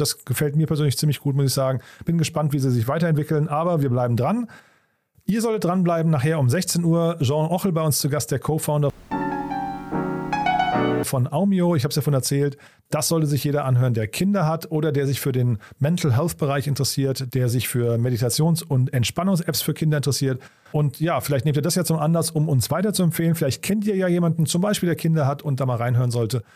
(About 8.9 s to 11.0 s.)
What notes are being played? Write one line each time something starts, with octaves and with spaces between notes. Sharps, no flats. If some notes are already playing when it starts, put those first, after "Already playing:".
D3 F#3 A#3 C#4 A5
A5
G#5
G5
D#3 F#3 A#3 C#4
G#5
F#5
F#5
B2 F#3 A3 D4